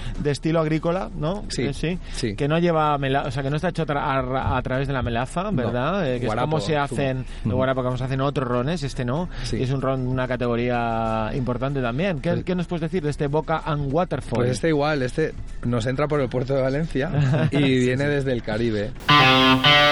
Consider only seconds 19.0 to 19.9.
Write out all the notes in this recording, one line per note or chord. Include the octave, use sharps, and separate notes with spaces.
D3
C3
D3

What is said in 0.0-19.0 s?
de estilo agrícola, ¿no? Sí, Eh, sí, sí. que no lleva, mela- o sea, que no está hecho tra- a, a través de la melaza, ¿verdad? Eh, que Guarapo, es como se hacen, zumo. de guarapo, como se hacen otros rones, este no, Sí. es un ron de una categoría importante también. ¿Qué, qué nos puedes decir de este Boca and Waterfall? Pues este igual, este nos entra por el puerto de Valencia y viene desde el Caribe.